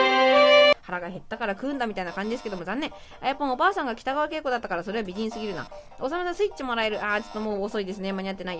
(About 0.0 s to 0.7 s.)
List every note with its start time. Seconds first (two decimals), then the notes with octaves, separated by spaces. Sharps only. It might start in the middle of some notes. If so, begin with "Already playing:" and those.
Already playing: C4 G4 C5
0.35 D5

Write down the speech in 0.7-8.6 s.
腹が減ったから食うんだみたいな感じですけども残念。あやっぱおばあさんが北川景子だったから、それは美人すぎるな。おさまさんスイッチもらえる。あー、ちょっともう遅いですね。間に合ってない。